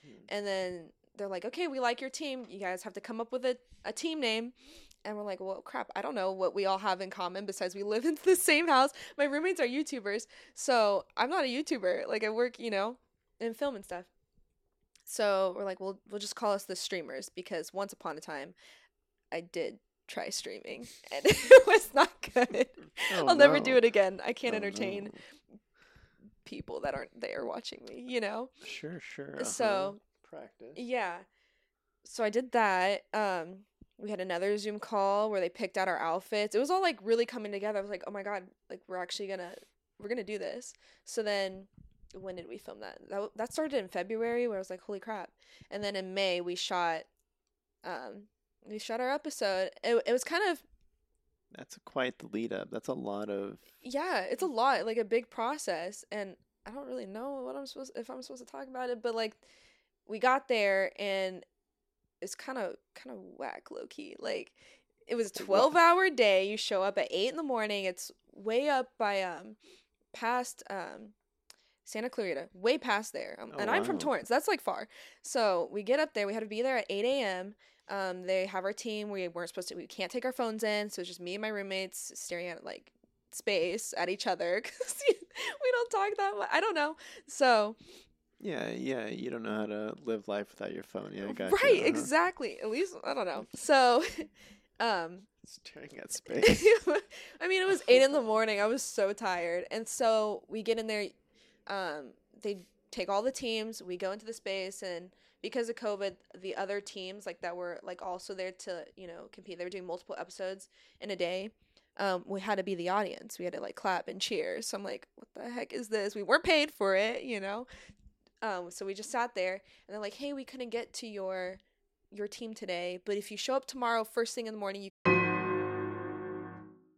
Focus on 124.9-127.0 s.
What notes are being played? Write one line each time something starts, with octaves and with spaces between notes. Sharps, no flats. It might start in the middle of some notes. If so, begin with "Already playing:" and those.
G#1 F3 F#4 C6 B6 D#7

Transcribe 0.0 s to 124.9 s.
and then they're like, okay, we like your team. You guys have to come up with a, a team name. And we're like, well, crap, I don't know what we all have in common besides we live in the same house. My roommates are YouTubers. So I'm not a YouTuber. Like, I work, you know, in film and stuff. So we're like, we'll, we'll just call us the streamers because once upon a time, I did try streaming and it was not good. Oh, I'll never no. do it again. I can't Oh, entertain no. people that aren't there watching me, you know? Sure, sure. uh-huh. So, practice. Yeah. So I did that. Um we had another Zoom call where they picked out our outfits. It was all like really coming together. I was like, "Oh my god, like we're actually going to we're going to do this." So then when did we film that? That that started in February where I was like, "Holy crap." And then in May we shot um we shot our episode. It it was kind of That's quite the lead up. That's a lot of. yeah, it's a lot, like a big process, and I don't really know what I'm supposed if I'm supposed to talk about it, but like we got there and it's kind of kind of whack low key. Like it was a 12 hour day. You show up at 8 in the morning. It's way up by um past um Santa Clarita, way past there. Um, Oh, and I'm from. Torrance. That's like far. So we get up there. We had to be there at 8 a.m. Um, they have our team. We weren't supposed to. We can't take our phones in. So it's just me and my roommates staring at like space at each other because we don't talk that much. I don't know. So Yeah, yeah. You don't know how to live life without your phone. Yeah, right, you. uh-huh. exactly. At least I don't know. So, um, Staring at space. I mean, it was eight in the morning. I was so tired, and so we get in there. Um, they take all the teams. We go into the space, and because of COVID, the other teams like that were like also there to you know compete. They were doing multiple episodes in a day. Um, we had to be the audience. We had to like clap and cheer. So I'm like, what the heck is this? We weren't paid for it, you know. Um, so we just sat there, and they're like, hey, we couldn't get to your your team today, but if you show up tomorrow first thing in the morning, you